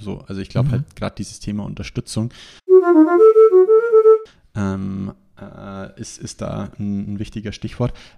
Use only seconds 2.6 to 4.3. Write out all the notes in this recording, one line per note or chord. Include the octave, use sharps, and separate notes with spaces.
F#4
F4
D#4
F4
A4
A4
F#4
A4
A#4
A4
A4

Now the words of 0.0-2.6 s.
So, also ich glaube Mhm. halt gerade dieses Thema Unterstützung